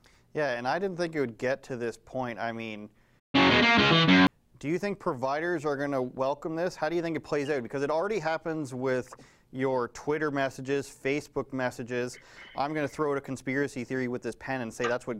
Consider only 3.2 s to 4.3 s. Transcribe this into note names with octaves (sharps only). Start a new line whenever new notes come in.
C#3 F#3
B2 G#3
A#3
G#3 F4
E3
F#2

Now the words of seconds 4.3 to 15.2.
do you think providers are going to welcome this? How do you think it plays out? Because it already happens with your Twitter messages, Facebook messages. I'm going to throw out a conspiracy theory with this pen and say that's what